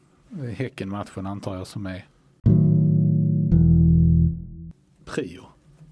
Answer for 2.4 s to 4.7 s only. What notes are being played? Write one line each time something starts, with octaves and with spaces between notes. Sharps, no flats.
A2 D#3 F#3
E1 E3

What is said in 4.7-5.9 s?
prio.